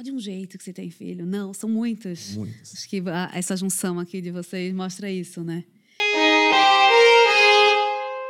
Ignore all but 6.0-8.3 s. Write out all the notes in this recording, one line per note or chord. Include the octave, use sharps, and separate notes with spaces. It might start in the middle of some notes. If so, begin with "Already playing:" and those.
Already playing: G#4
D#4
G4 C5
A#4
G#4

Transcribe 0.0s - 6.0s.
de um jeito que você tem filho. Não, são muitas. Muitas. Acho que essa junção aqui de vocês mostra isso, né?